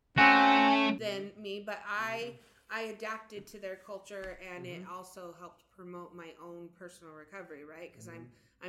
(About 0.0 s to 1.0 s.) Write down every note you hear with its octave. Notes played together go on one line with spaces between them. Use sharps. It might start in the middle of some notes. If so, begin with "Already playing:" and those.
A3 C4 C#4 F#4 G#5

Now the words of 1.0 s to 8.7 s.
than me but i i adapted to their culture and Mm-hmm. it also helped promote my own personal recovery right because i'm Mm-hmm.